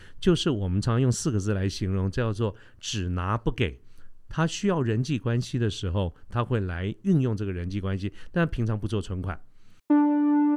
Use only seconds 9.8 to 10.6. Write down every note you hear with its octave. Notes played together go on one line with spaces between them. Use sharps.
D4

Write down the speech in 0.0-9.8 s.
就是我们常用四个字来形容，叫做“只拿不给”。他需要人际关系的时候，他会来运用这个人际关系，但平常不做存款，